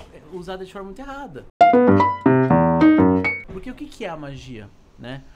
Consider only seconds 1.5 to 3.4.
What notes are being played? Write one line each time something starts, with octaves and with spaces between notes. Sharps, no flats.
F5
B3
G2
B5
C3
E2
D#4
F#2
C#7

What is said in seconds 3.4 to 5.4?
Porque o que, que é a magia, né?